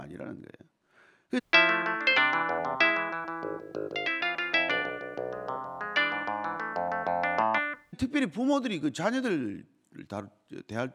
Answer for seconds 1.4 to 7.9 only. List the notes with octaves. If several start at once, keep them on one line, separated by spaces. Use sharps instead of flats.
F3 E4 E5
A3
A3
D4
C5
C3 D4 D5
E3
E2
C3
G#3 E4 E5
E3
E3
E3
G#1
G#1
G#1
G#1 F5
C4 E4 E5
E3 F4 F5
C4 F4 F5
F2 E4 E5
B1 D4 D5
B1
B1
B1
G#3
C3
F2
G#3
E3 D4 D5
G#2
G#2
E3
A3
F2
A3
F2
D4
A2
D4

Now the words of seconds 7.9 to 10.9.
특별히 부모들이 그 자녀들을 대할